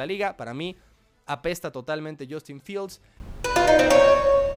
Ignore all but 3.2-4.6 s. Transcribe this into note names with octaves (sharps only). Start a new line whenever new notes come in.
B4
F4
D#4
C4
C#5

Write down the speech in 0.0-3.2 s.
la liga. Para mí, apesta totalmente Justin Fields.